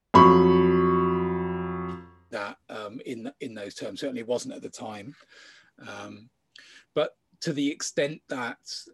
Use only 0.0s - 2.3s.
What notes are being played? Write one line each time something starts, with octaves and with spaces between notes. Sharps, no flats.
F2 F#3 B5 C#6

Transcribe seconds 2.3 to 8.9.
that um, in in those terms. Certainly wasn't at the time, um, but to the extent that